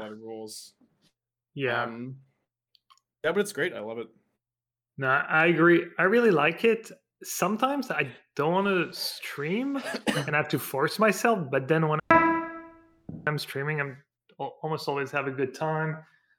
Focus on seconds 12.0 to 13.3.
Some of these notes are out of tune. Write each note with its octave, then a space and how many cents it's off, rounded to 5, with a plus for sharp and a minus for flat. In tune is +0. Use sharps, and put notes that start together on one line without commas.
E4 -5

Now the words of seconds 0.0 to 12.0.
a lot of rules. Yeah. Um, yeah, but it's great. I love it. No, I agree. I really like it. Sometimes I don't want to stream and I have to force myself, but then when